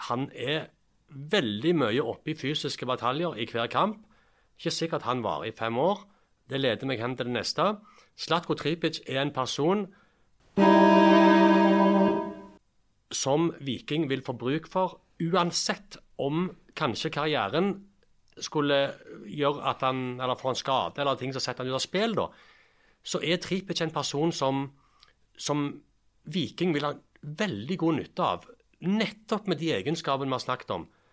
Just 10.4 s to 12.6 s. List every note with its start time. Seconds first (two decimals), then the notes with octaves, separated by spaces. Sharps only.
10.57 G3 D#4 E4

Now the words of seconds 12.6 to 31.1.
som Viking vil få bruk for, uansett om kanskje karrieren skulle gjøre at han eller får en skade eller ting som setter han ut av spill, da, så er Tripic en person som, som Viking vil ha veldig god nytte av. Nettopp med de egenskapene vi har snakket om.